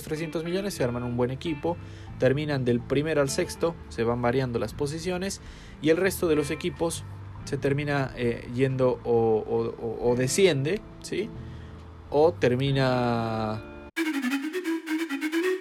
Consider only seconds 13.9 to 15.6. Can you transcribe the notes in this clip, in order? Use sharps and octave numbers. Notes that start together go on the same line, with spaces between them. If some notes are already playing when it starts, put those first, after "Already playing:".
E4
D#4
C#4
B3
C#4
D#4
F#4
E4
D#4
E4
C#4
D#4
E4
F#4